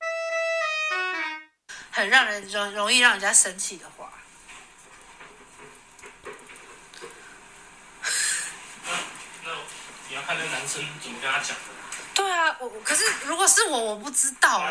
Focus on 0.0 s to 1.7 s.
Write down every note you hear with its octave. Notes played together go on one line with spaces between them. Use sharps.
E5
E5
D#5
F#4
E4
D#4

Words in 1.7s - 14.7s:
很让人容容易让人家生气的话。你要看那个男生怎么跟他讲的。对啊，我可是如果是我，我不知道哎、欸。